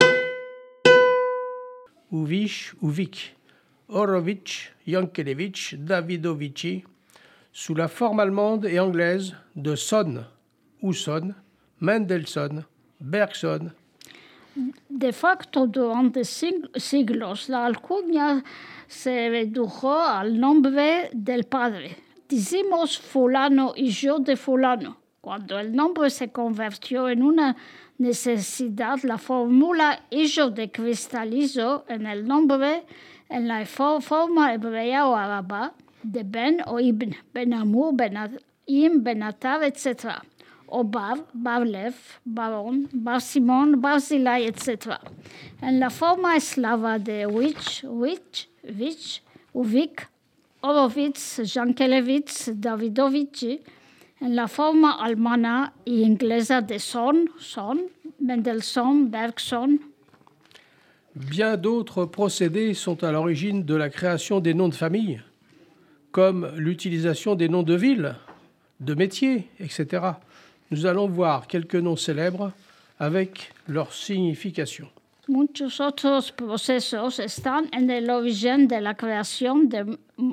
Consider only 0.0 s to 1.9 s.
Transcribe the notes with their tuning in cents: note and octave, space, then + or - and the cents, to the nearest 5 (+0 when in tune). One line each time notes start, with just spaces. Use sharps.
B4 +40
B4 +25